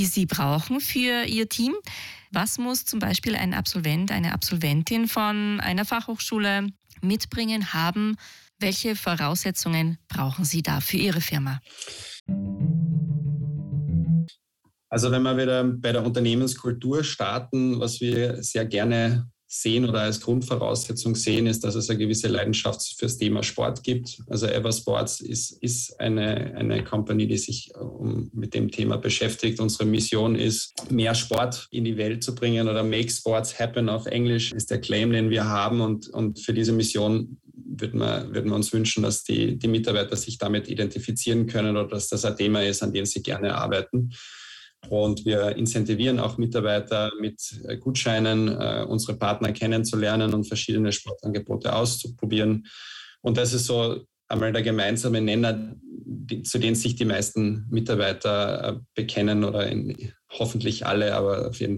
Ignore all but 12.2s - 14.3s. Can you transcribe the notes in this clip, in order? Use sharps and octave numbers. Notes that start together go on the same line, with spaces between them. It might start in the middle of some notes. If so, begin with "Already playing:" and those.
G2 G3
G2
D3 E3
D3
D3
D3
D3
D3
G2
D3
F2 E3
E3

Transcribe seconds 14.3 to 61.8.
Also wenn wir wieder bei der Unternehmenskultur starten, was wir sehr gerne sehen oder als Grundvoraussetzung sehen, ist, dass es eine gewisse Leidenschaft fürs Thema Sport gibt. Also Ever Sports ist, ist eine, eine Company, die sich mit dem Thema beschäftigt. Unsere Mission ist, mehr Sport in die Welt zu bringen oder Make Sports Happen auf Englisch ist der Claim, den wir haben. Und, und für diese Mission würden wir, würden wir uns wünschen, dass die, die Mitarbeiter sich damit identifizieren können oder dass das ein Thema ist, an dem sie gerne arbeiten. Und wir incentivieren auch Mitarbeiter mit äh, Gutscheinen, äh, unsere Partner kennenzulernen und verschiedene Sportangebote auszuprobieren. Und das ist so einmal der gemeinsame Nenner, zu denen sich die meisten Mitarbeiter äh, bekennen oder in, hoffentlich alle, aber auf jeden